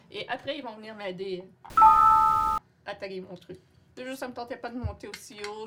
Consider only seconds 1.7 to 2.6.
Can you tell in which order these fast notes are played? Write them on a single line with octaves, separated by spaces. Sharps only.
E6 A5 D#6